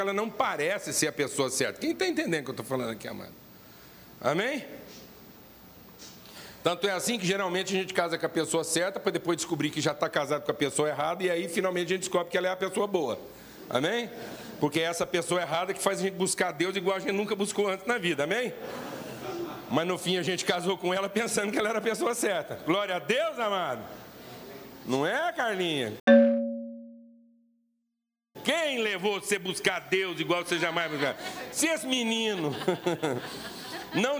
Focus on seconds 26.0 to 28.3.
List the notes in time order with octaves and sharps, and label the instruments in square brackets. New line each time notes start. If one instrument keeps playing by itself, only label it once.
[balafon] A#3 C#5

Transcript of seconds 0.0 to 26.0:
ela não parece ser a pessoa certa. Quem está entendendo o que eu estou falando aqui, amado? Amém? Tanto é assim que geralmente a gente casa com a pessoa certa para depois descobrir que já está casado com a pessoa errada e aí finalmente a gente descobre que ela é a pessoa boa. Amém? Porque é essa pessoa errada que faz a gente buscar Deus igual a gente nunca buscou antes na vida. Amém? Mas no fim a gente casou com ela pensando que ela era a pessoa certa. Glória a Deus, amado. Não é, Carlinha?